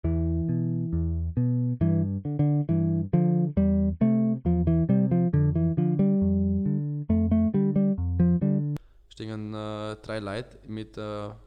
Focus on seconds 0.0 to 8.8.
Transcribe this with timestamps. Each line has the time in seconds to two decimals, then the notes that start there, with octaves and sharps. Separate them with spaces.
0.04 E2 E3
0.49 B2
0.93 E2
1.37 B2
1.81 G2 E3
2.25 D3
2.39 D3
2.69 G2 E3
3.13 D3 F3
3.57 E2 G3
4.01 C3 A3
4.45 E2 F3
4.67 E3
4.89 C3 G3
5.11 F3
5.33 F2 D3
5.55 E3
5.77 D3 F3
5.99 G3
6.22 F2
6.66 D3
7.09 F2 A3
7.31 A3
7.54 D3 G3
7.76 G3
7.98 F2
8.20 F3
8.41 D3 G3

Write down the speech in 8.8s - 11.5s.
stehen äh, drei Leute mit äh,